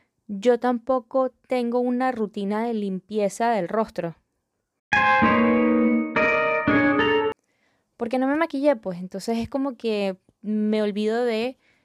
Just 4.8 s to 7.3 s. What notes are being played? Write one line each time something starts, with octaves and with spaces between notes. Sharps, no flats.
C5 G#5
A#3 D#4 B4 C#5
A#4 D5 D#5
D4 G#4 C#5
A4 A#5